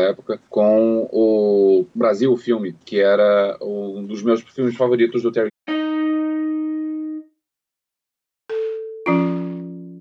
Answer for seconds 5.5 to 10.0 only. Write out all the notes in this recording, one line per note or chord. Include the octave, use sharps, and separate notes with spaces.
D#4 D#5
A4
F3 C#4 F4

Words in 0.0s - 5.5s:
época, com o Brasil, o filme, que era um dos meus filmes favoritos do Terry